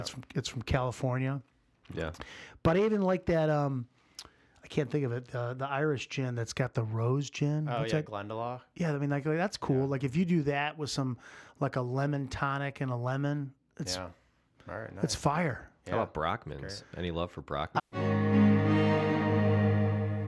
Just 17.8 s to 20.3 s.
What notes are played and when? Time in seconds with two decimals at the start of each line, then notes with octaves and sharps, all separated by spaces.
17.93 G#2 D#3 C#4 F#4
18.31 G#3 C#4
18.67 A#3 D#4